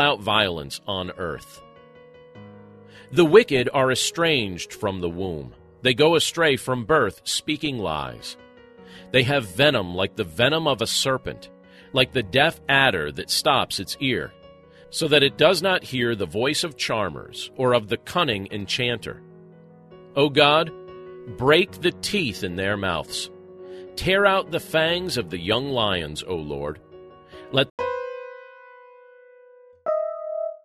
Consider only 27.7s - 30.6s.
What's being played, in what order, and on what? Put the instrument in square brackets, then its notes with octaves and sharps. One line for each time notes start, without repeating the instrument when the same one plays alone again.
[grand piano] B4 C5
[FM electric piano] D#5 E5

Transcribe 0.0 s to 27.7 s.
out violence on earth. The wicked are estranged from the womb. They go astray from birth, speaking lies. They have venom like the venom of a serpent, like the deaf adder that stops its ear, so that it does not hear the voice of charmers or of the cunning enchanter. O God, break the teeth in their mouths. Tear out the fangs of the young lions, O Lord. Let